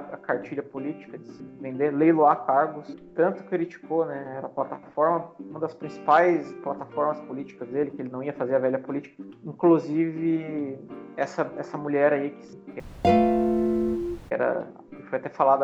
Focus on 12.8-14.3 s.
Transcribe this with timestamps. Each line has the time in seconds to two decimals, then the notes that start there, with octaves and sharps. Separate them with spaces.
13.05 A3 F4 B4 F5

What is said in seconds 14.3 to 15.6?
era foi até falado